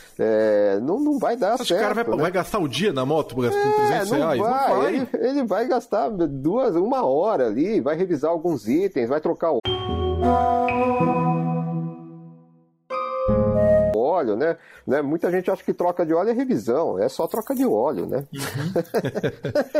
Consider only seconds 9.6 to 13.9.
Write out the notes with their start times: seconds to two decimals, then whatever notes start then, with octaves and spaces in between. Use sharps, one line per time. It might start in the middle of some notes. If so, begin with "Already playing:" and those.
9.65 F#4 G7
9.88 E2
10.22 B3 F5
10.68 D#7
11.00 E3
12.90 C5 D6 D#6
13.28 D1 A2 G#3
13.54 D#5